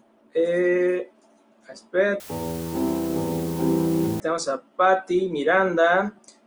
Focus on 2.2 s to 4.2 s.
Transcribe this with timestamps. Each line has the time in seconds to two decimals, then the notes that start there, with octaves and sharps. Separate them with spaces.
2.29 E2
2.72 E3 G3 C4 E4
3.15 E2
3.58 E3 G3 C4 E4
4.02 A2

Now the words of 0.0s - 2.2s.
Eh, espera,